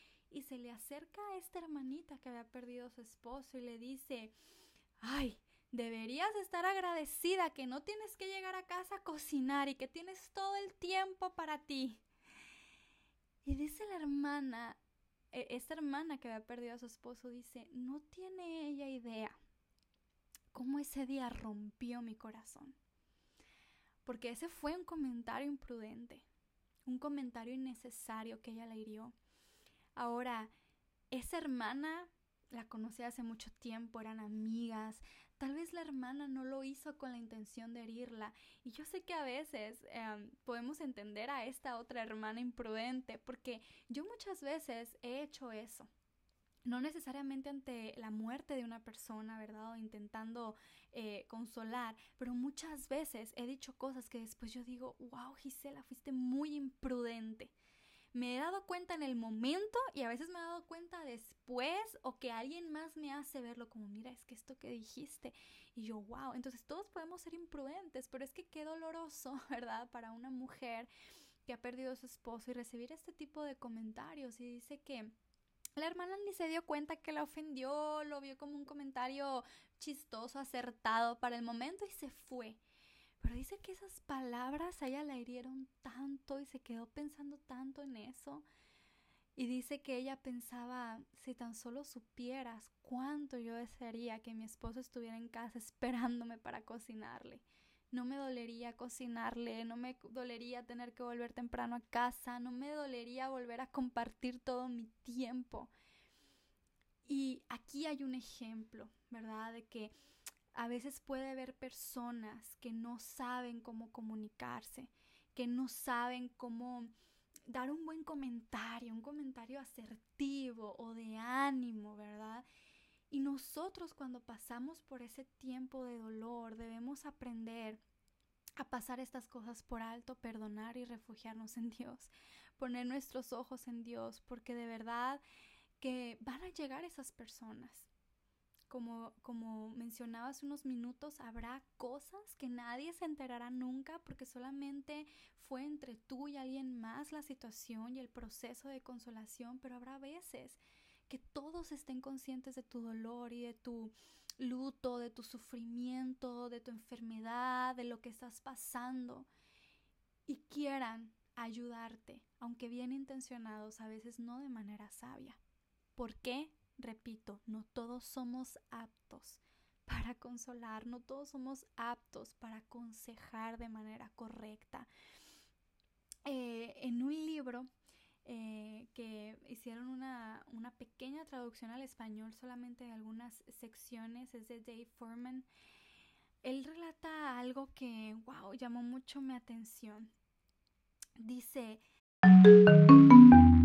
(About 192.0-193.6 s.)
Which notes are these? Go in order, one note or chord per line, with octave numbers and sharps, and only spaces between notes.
F#3
G#4
D#3
C#4
B3
E2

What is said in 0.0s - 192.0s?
Y se le acerca a esta hermanita que había perdido a su esposo y le dice, ay, deberías estar agradecida que no tienes que llegar a casa a cocinar y que tienes todo el tiempo para ti. Y dice la hermana, e, esta hermana que había perdido a su esposo, dice, no tiene ella idea cómo ese día rompió mi corazón. Porque ese fue un comentario imprudente, un comentario innecesario que ella le hirió. Ahora, esa hermana la conocí hace mucho tiempo, eran amigas. Tal vez la hermana no lo hizo con la intención de herirla. Y yo sé que a veces em, podemos entender a esta otra hermana imprudente, porque yo muchas veces he hecho eso no necesariamente ante la muerte de una persona, ¿verdad? O intentando eh, consolar, pero muchas veces he dicho cosas que después yo digo, wow, Gisela, fuiste muy imprudente. Me he dado cuenta en el momento y a veces me he dado cuenta después o que alguien más me hace verlo como, mira, es que esto que dijiste. Y yo, wow, entonces todos podemos ser imprudentes, pero es que qué doloroso, ¿verdad? Para una mujer que ha perdido a su esposo y recibir este tipo de comentarios y dice que la hermana ni se dio cuenta que la ofendió, lo vio como un comentario chistoso, acertado para el momento y se fue. Pero dice que esas palabras a ella la hirieron tanto y se quedó pensando tanto en eso. Y dice que ella pensaba, si tan solo supieras cuánto yo desearía que mi esposo estuviera en casa esperándome para cocinarle no me dolería cocinarle, no me dolería tener que volver temprano a casa, no me dolería volver a compartir todo mi tiempo. Y aquí hay un ejemplo, ¿verdad? De que a veces puede haber personas que no saben cómo comunicarse, que no saben cómo dar un buen comentario, un comentario asertivo o de ánimo, ¿verdad? Y nosotros cuando pasamos por ese tiempo de dolor debemos aprender a pasar estas cosas por alto, perdonar y refugiarnos en Dios, poner nuestros ojos en Dios, porque de verdad que van a llegar esas personas. Como, como mencionaba hace unos minutos, habrá cosas que nadie se enterará nunca porque solamente fue entre tú y alguien más la situación y el proceso de consolación, pero habrá veces que todos estén conscientes de tu dolor y de tu luto, de tu sufrimiento, de tu enfermedad, de lo que estás pasando y quieran ayudarte, aunque bien intencionados, a veces no de manera sabia. ¿Por qué? Repito, no todos somos aptos para consolar, no todos somos aptos para aconsejar de manera correcta. Eh, en un libro eh, que hicieron una, una, pequeña traducción al español solamente de algunas secciones, es de Dave Foreman. Él relata algo que, wow, llamó mucho mi atención. Dice,